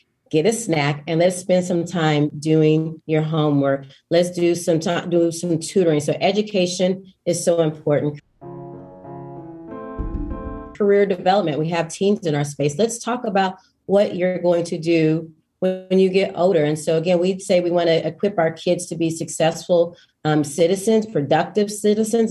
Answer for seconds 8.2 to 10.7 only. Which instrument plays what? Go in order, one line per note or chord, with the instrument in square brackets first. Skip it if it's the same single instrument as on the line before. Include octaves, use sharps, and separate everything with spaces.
[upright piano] C#3 F3
F#2
C#3 F3
E3
A3 C4
[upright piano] E3 [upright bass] D#4
[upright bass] D4
[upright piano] A3 C4 [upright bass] C#4
[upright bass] D4